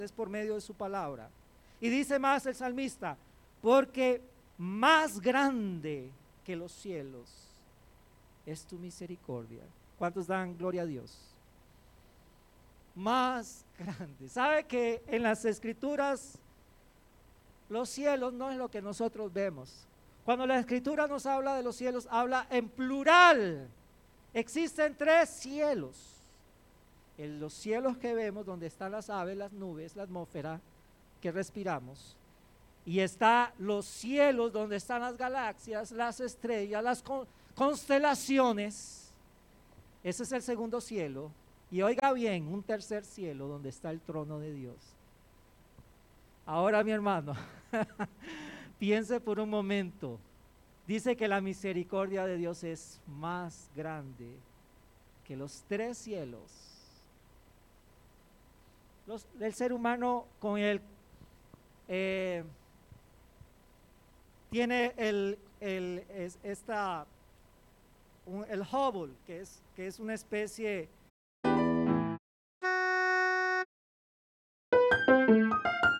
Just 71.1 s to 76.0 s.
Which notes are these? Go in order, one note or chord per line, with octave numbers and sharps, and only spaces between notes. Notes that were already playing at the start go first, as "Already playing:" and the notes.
E2 D4 G4 B4
D5 B5
A2 E3
F#4
B4
G6
C4
A3
D#6
F5
F6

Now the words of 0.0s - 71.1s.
Es por medio de su palabra. Y dice más el salmista, porque más grande que los cielos es tu misericordia. ¿Cuántos dan gloria a Dios? más grande. ¿Sabe que en las escrituras los cielos no es lo que nosotros vemos? Cuando la escritura nos habla de los cielos, habla en plural. Existen tres cielos. En los cielos que vemos, donde están las aves, las nubes, la atmósfera respiramos. Y está los cielos donde están las galaxias, las estrellas, las constelaciones. Ese es el segundo cielo. Y oiga bien, un tercer cielo donde está el trono de Dios. Ahora mi hermano, piense por un momento. Dice que la misericordia de Dios es más grande que los tres cielos. el ser humano con el eh, tiene el, el, esta, el Hubble, que es, que es una especie